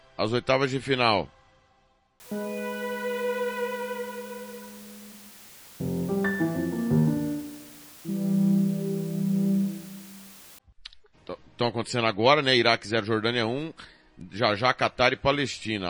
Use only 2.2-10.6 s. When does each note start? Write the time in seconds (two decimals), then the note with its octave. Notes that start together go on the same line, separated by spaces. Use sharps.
2.31 G#3 B4
5.80 F1
6.08 G3
6.24 A6
6.40 E3
6.55 F2
6.72 A#3
6.91 D#2
7.07 D4
8.05 E3 G3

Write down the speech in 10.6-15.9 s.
estão acontecendo agora, né? Iraque 0, Jordânia 1, já já Catar e Palestina.